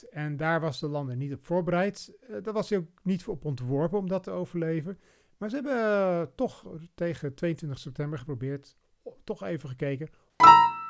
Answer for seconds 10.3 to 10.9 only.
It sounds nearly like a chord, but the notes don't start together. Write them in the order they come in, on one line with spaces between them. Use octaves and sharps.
B5 E6 A#5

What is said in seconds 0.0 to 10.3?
En daar was de lander niet op voorbereid. Uh, daar was hij ook niet op ontworpen om dat te overleven. Maar ze hebben uh, toch tegen 22 september geprobeerd, toch even gekeken